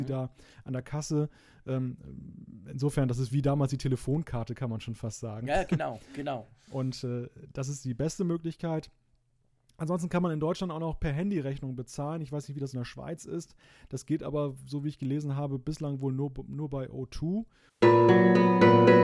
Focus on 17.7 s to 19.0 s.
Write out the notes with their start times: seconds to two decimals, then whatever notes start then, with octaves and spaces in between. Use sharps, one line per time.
17.82 A#2 B4
18.09 F#3
18.35 B3
18.61 A#2 B4
18.87 F#3 B4